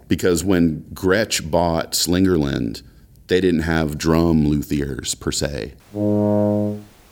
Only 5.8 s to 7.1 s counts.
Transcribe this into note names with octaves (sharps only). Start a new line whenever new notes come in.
G#2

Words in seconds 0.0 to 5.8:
because when Gretsch bought Slingerland, they didn't have drum luthiers per se.